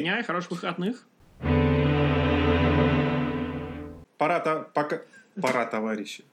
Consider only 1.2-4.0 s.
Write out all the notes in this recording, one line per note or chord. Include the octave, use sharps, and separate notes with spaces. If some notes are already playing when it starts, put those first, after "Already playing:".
E2 D3 B3 C4